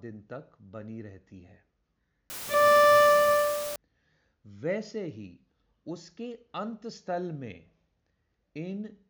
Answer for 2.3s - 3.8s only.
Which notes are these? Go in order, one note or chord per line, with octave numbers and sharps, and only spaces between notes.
D5